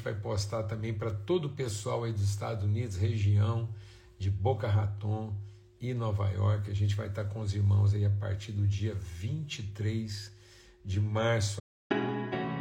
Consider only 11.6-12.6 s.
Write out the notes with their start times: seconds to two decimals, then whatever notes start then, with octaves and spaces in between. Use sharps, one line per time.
11.91 B2 G#3 C#4 E4 F#4 G#4
12.32 C3 E3 A3 C#4 E4 F#4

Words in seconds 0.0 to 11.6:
vai postar também para todo o pessoal aí dos Estados Unidos, região de Boca Raton e Nova York. A gente vai estar com os irmãos aí a partir do dia 23 de março